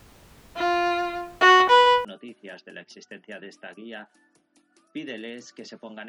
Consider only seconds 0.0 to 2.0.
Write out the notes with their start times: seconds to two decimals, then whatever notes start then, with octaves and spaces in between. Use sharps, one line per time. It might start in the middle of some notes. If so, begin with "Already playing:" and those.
0.57 F4
1.41 F#4
1.69 B4